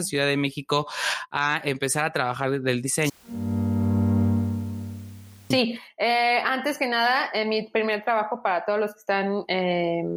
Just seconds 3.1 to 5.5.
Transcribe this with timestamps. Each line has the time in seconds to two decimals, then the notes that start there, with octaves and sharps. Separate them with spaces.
3.26 G2 A#3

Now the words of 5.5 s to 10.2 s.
Sí, eh, antes que nada, eh, mi primer trabajo para todos los que están eh,